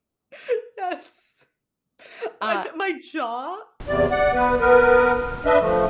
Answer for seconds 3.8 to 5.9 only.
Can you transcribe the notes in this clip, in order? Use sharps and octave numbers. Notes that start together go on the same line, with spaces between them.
E2 C3 D5
D5 F#5
B3 B4
B3 A#4 B4
D4 B4 D#5 E5
F3 A3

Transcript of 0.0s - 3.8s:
yes. my, Uh, my jaw